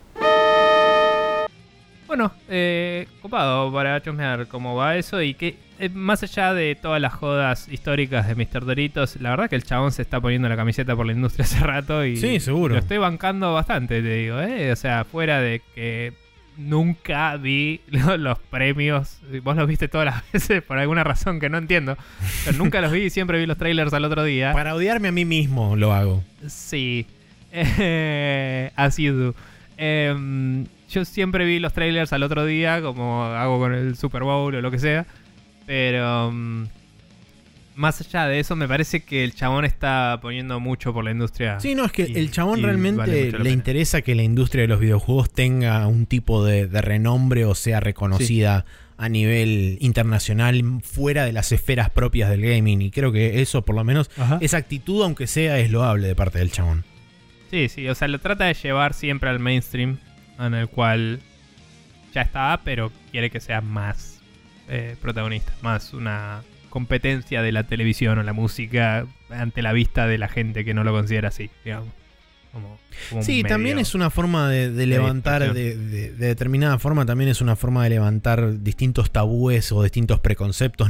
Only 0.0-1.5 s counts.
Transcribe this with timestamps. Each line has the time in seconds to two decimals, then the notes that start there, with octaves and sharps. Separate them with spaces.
0.18 A4 D#5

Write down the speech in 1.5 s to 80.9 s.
Bueno, eh, copado para chusmear cómo va eso y que eh, más allá de todas las jodas históricas de Mr. Doritos, la verdad que el chabón se está poniendo la camiseta por la industria hace rato y Sí, seguro. lo estoy bancando bastante, te digo, ¿eh? O sea, fuera de que nunca vi lo- los premios, vos los viste todas las veces por alguna razón que no entiendo, pero nunca los vi y siempre vi los trailers al otro día. Para odiarme a mí mismo lo hago. Sí, eh, as you do. Em, yo siempre vi los trailers al otro día, como hago con el Super Bowl o lo que sea. Pero mm, más allá de eso, me parece que el chabón está poniendo mucho por la industria. Sí, no, es que Y- el chabón realmente vale le interesa que la industria de los videojuegos tenga un tipo de, de renombre o sea reconocida a nivel internacional fuera de las esferas propias del gaming. Y creo que eso, por lo menos, Ajá. esa actitud, aunque sea, es loable de parte del chabón. Sí, sí, o sea, lo trata de llevar siempre al mainstream, en el cual ya está, pero quiere que sea más eh, protagonista, más una competencia de la televisión o la música ante la vista de la gente que no lo considera así, digamos. Como, como un Sí, medio. también es una forma de, de levantar, de, dispersión. de- de determinada forma, también es una forma de levantar distintos tabúes o distintos preconceptos